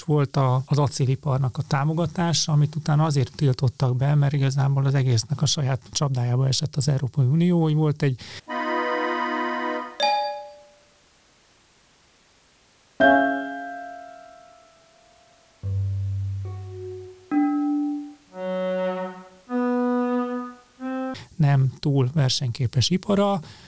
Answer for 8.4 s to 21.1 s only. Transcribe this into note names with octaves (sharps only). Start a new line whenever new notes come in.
B3 D#4 F4 D#5 B5
D5 G#5
C#4 E5 F5 G6
G2
F#4
D4
F#3
B3
C4